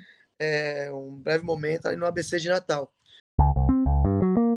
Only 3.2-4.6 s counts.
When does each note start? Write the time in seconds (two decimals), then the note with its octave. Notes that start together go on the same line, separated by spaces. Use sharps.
3.39 C#2
3.56 C2
3.69 C4
3.86 C#2
4.05 G2
4.22 F#3
4.37 A#3